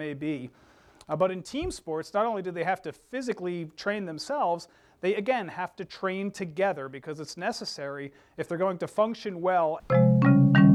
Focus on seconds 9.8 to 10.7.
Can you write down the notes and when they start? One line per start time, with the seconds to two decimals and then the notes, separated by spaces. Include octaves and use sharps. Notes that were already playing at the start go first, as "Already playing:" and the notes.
9.90 C3 F3 G#3 C5
10.22 C#3 G3 C#4
10.55 D#3 G3 C#4